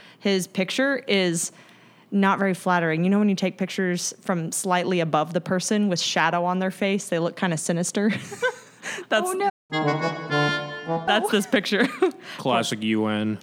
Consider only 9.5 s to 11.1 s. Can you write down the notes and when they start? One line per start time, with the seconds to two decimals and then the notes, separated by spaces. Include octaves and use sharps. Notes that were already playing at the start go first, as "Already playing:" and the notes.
9.72 D#3 G#4
9.82 D3
9.87 F#4
9.90 D#3
10.01 E3 F#4
10.30 D3 F4
10.87 E3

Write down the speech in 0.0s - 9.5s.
his picture is not very flattering. You know when you take pictures from slightly above the person with shadow on their face, they look kind of sinister. that's Oh, no.